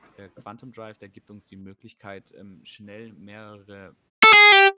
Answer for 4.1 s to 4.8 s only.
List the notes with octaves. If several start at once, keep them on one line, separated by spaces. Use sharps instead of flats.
A4
G#4
G4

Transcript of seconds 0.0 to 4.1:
der Quantum Drive, der gibt uns die Möglichkeit, ähm, schnell mehrere